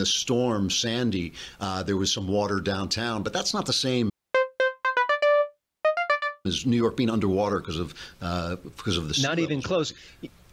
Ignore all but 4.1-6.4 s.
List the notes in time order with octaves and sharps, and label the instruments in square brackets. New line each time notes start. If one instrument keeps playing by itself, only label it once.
[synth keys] C5
C5
C5
B4
D5
D5
D#5
F5
D5
D5